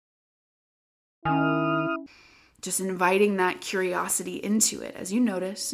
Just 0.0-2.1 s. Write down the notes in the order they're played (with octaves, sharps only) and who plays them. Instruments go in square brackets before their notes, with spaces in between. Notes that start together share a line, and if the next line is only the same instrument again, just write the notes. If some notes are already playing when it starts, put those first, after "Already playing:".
[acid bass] D#3 [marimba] C#4 G#5 [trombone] E4 [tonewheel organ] D#6 F6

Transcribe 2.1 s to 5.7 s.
Just inviting that curiosity into it as you notice